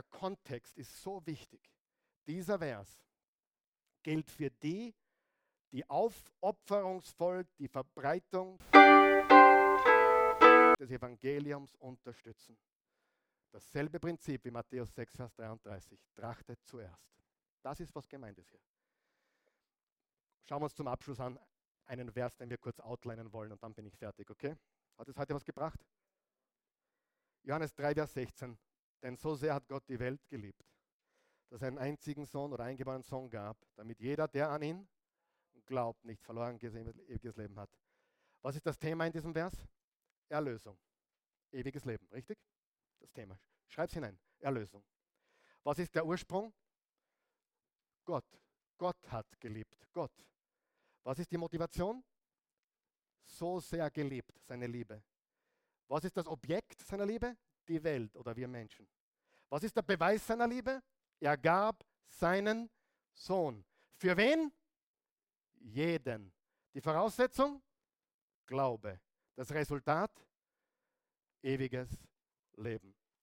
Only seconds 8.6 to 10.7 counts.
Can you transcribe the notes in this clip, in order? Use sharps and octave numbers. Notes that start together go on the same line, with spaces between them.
D4 G4 D5
D4 G4 C5
B3 E4 A4
B3 E4 A4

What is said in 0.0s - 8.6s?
Kontext ist so wichtig. Dieser Vers gilt für die, die aufopferungsvoll die Verbreitung